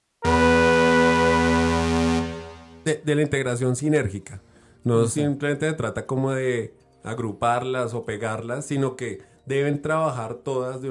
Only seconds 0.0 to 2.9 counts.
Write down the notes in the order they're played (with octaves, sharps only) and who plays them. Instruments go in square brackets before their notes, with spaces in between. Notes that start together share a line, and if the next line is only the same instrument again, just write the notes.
[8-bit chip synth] E2 [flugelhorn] B4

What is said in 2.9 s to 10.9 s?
de- de la integración sinérgica. No simplemente se trata como de agruparlas o pegarlas, sino que deben trabajar todas de